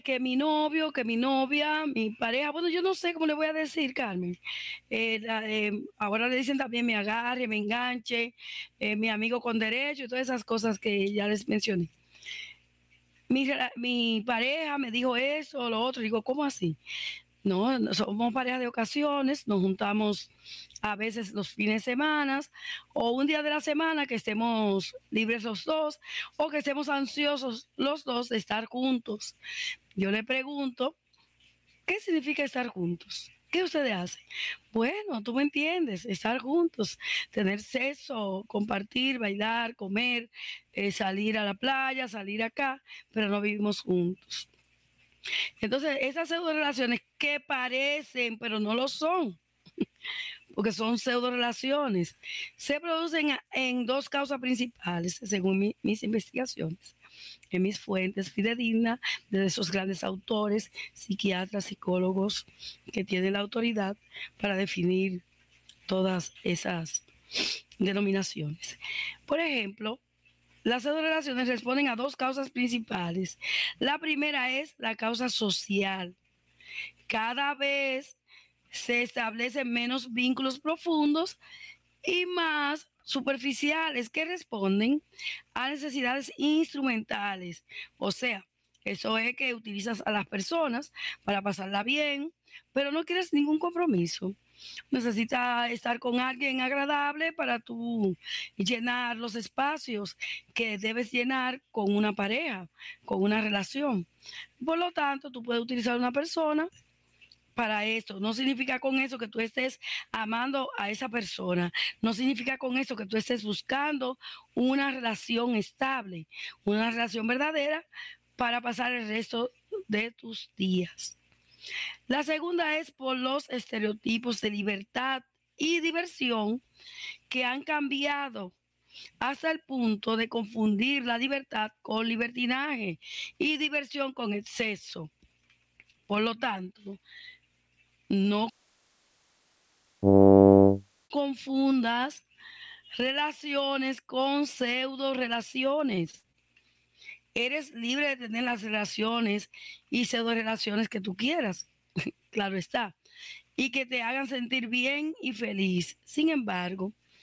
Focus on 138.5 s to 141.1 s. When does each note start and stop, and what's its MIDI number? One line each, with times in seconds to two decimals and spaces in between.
140.04 140.71 43